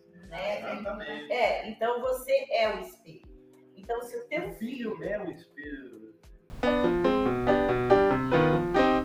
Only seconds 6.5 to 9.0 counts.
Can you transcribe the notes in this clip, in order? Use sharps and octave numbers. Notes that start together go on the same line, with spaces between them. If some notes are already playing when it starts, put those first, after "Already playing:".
B3 D4
F3
G#3 C4
B2
B3 D4 G4
B2
G3 D4 G4
C3
D#3 B3 F4 B4
F3
C4 D#4 G4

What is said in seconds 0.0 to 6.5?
né? Exatamente. É, então você é o espelho. Então, se o teu o filho, filho é o espelho